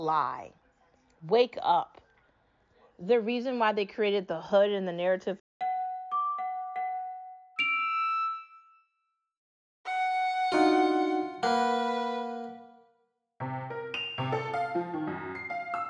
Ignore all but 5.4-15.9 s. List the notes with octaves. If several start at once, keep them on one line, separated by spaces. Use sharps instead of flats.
F#5
D6
F#5
F#5
E6 D7 F7
F#5
D4 D#4 F4 F#4
A#3 B4 F#5
C3
A#4
F7
C3
A4
F5
F3
D#3
F#2
C7
F5
E6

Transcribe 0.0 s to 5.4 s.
lie. Wake up the reason why they created the hood and the narrative